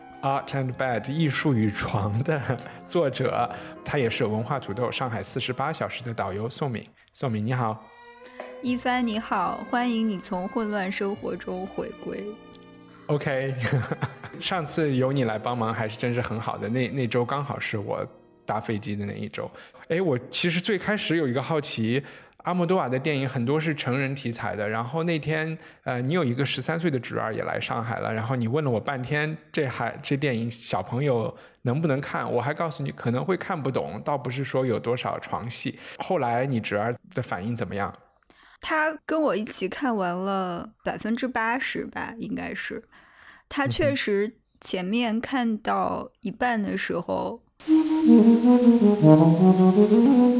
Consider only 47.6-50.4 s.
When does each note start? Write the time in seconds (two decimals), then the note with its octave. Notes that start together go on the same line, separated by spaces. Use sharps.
47.68 D#4
47.88 D#4
48.06 A#3
48.19 G#3
48.24 A#3
48.43 B3
48.63 A#3
48.81 G#3
49.01 D#3
49.19 E3
49.38 F#3
49.57 F#3
49.75 G#3
49.89 G#3
49.94 A#3
50.06 C#4
50.13 B3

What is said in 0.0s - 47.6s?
Art and Bed，艺术与床的 作者，他也是文化土豆上海四十八小时的导游宋敏。宋敏你好，一帆你好，欢迎你从混乱生活中回归。OK，上次有你来帮忙还是真是很好的，那那周刚好是我搭飞机的那一周。哎，我其实最开始有一个好奇。阿莫多瓦的电影很多是成人题材的，然后那天，呃，你有一个十三岁的侄儿也来上海了，然后你问了我半天，这还这电影小朋友能不能看？我还告诉你可能会看不懂，倒不是说有多少床戏。后来你侄儿的反应怎么样？他跟我一起看完了百分之八十吧，应该是。他确实前面看到一半的时候，